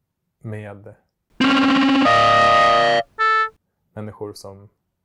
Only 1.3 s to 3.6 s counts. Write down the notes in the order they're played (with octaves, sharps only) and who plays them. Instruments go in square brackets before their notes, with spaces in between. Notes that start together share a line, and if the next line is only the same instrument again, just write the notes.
[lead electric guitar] C4 C#4
[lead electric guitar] D5 F5 [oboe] D#5
[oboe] A4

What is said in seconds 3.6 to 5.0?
människor som,